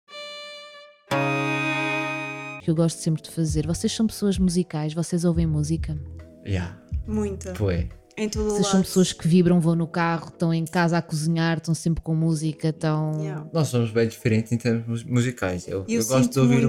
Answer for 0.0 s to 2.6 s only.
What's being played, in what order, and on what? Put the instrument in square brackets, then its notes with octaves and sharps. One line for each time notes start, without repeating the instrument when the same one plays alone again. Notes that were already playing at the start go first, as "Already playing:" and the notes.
[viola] D5
[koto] C#3 [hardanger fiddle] G#3 D#6 [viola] D#4